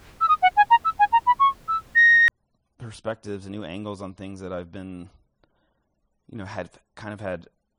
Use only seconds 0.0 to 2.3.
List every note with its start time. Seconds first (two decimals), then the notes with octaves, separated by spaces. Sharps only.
0.21 E6
0.29 D#6
0.43 F#5
0.57 G#5
0.70 A#5
0.85 E6
0.99 G#5
1.13 A#5
1.27 B5
1.40 C#6
1.68 E6
1.95 A#6